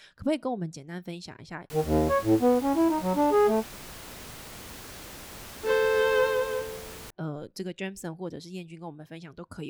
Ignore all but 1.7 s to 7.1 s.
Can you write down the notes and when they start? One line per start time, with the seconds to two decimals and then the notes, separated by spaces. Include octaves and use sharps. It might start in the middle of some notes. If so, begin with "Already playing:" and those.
1.72 D#3
1.84 D#2
2.09 C#5
2.23 A2
2.41 B3
2.62 C#4
2.76 E4
2.90 D#4
3.02 F#3
3.16 D4
3.31 G#4
3.47 A3
5.64 A4 C5